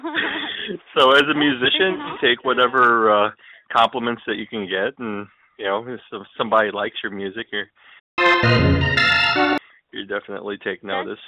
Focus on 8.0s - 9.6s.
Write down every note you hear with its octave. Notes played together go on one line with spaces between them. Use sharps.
F4 C5 A5 C6 D#6 E6
A#2 B4 D#5 F6
F2 C#3
A#5
F5 A5 A#5 E6 F6 A6
D4 F#4 F#5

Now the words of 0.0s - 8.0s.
so as a musician, you take whatever uh, compliments that you can get, and you know if somebody likes your music, you're